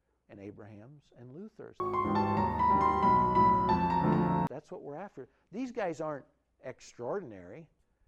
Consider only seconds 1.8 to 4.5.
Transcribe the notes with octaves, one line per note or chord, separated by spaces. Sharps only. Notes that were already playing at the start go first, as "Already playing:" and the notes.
Already playing: G#1 C#6
C6
G#2 E3 G3
A5
D#2 A#5
B5
D#3 G3
C6
B1 B5
A2 F#3 B5
F2 A5
A#5
D3 F3 A3
A#5